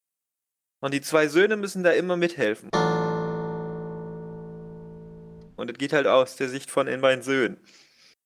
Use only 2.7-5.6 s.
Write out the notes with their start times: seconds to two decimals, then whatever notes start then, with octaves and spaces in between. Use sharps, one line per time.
2.73 A1 F#3 D4 F4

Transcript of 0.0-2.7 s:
Und die zwei Söhne müssen da immer mithelfen.